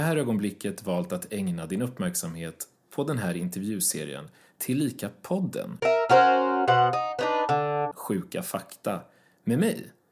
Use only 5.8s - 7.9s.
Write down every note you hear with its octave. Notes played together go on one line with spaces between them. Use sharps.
A#4 E5
C#4 F#4 A#4 C5
B2 C5 F#5
D#4
D4 D#4 B4
D3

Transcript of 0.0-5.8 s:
här ögonblicket valt att ägna din uppmärksamhet på den här intervjuserien tillika podden